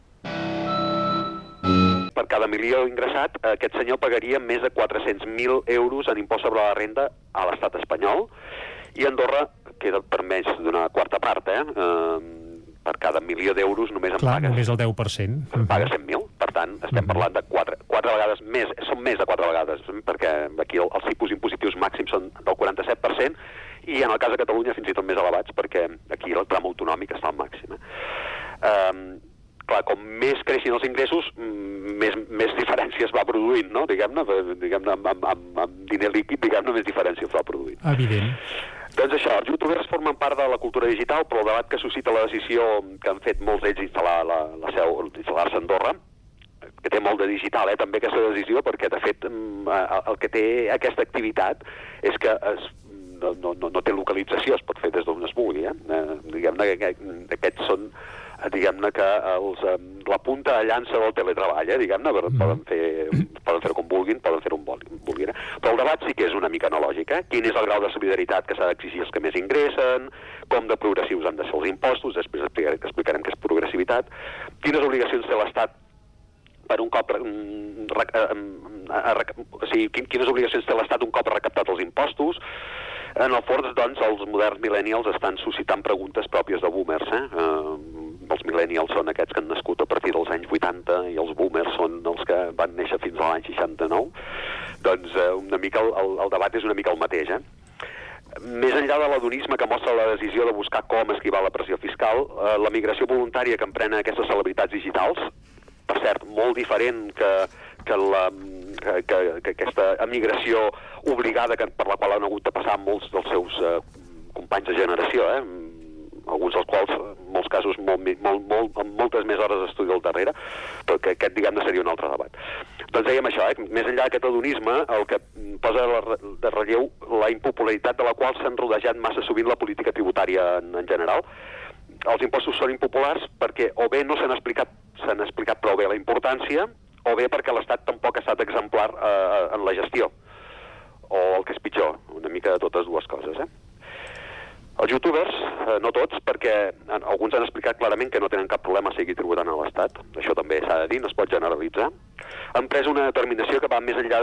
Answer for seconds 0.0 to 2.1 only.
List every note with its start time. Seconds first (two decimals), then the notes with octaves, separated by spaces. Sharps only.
0.25 C2 E3
0.66 E6
1.64 F#2 A2 G#4 E6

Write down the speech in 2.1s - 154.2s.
per cada milió ingressat eh, aquest senyor pagaria més de 400.000 euros en impost sobre la renda a l'estat espanyol i Andorra queda per menys d'una quarta part, eh? eh per cada milió d'euros només en Clar, pagues només el 10%. en paga 100.000, per tant, estem parlant de quatre, quatre vegades més, són més de quatre vegades, perquè aquí el, els tipus impositius màxims són del 47%, i en el cas de Catalunya fins i tot més elevats, perquè aquí el tram autonòmic està al màxim. Eh? Um, clar, com més creixin els ingressos, mm, més, més diferència es va produint, no? Diguem-ne, diguem amb, amb, amb, amb diner líquid, diguem-ne, més diferència es va produint. Evident. Doncs això, els youtubers formen part de la cultura digital, però el debat que suscita la decisió que han fet molts d'ells instal·lar la, la seu, instal·lar-se a Andorra, que té molt de digital, eh, també aquesta decisió, perquè de fet mm, el que té aquesta activitat és que es, no, no, no, té localització, es pot fer des d'on es vulgui. Eh? Eh, diguem-ne que, que aquests són eh, diguem-ne que els, eh, la punta de llança del teletreball, eh, diguem-ne, mm. poden fer poden fer com vulguin, poden fer on vulguin, vulguin. eh? Però el debat sí que és una mica analògic, eh? Quin és el grau de solidaritat que s'ha d'exigir als que més ingressen, com de progressius han de ser els impostos, després explicarem, explicarem què és progressivitat, quines obligacions té l'Estat per un cop mm, eh, mm, rec- o sigui, quin- quines obligacions té l'Estat un cop recaptat els impostos en el fons, doncs, els moderns millennials estan suscitant preguntes pròpies de boomers eh? Eh, els millennials són aquests que han nascut a partir dels anys 80 i els boomers són els que van néixer fins a l'any 69 doncs eh, una mica el, el, el debat és una mica el mateix eh? Més enllà de l'adonisme que mostra la decisió de buscar com esquivar la pressió fiscal, eh, la migració voluntària que emprenen aquestes celebritats digitals, per cert, molt diferent que, que, la, que, que, que aquesta emigració obligada que, per la qual han hagut de passar molts dels seus eh, companys de generació, eh? alguns dels quals, en molts casos, molt, molt, molt, amb moltes més hores d'estudi al darrere, però que aquest, diguem-ne, seria un altre debat. Doncs dèiem això, eh? més enllà d'aquest adonisme, el que mm, posa de relleu la impopularitat de la qual s'han rodejat massa sovint la política tributària en, en general. Els impostos són impopulars perquè o bé no s'han explicat s'han explicat prou bé la importància, o bé perquè l'Estat tampoc ha estat exemplar eh, en la gestió, o el que és pitjor, una mica de totes dues coses, eh? Els youtubers, eh, no tots, perquè en- alguns han explicat clarament que no tenen cap problema a seguir tributant a l'Estat, això també s'ha de dir, no es pot generalitzar, han pres una determinació que va més enllà